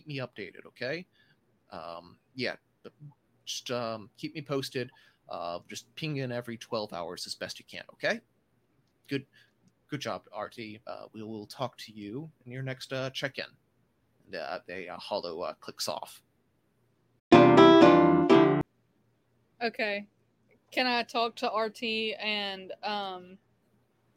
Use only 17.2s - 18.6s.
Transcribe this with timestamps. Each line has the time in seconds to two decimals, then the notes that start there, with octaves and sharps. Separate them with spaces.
17.32 E2 C3 G3 D4 F4
17.57 E4 G4
17.81 F2 E3 G3 D4 F4
18.30 D2 D3 F3 A3 E4 G4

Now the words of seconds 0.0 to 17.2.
me updated okay? Um yeah but just um keep me posted uh just ping in every 12 hours as best you can okay? Good good job rt uh we will talk to you in your next uh check-in and, uh, they uh, hollow uh, clicks off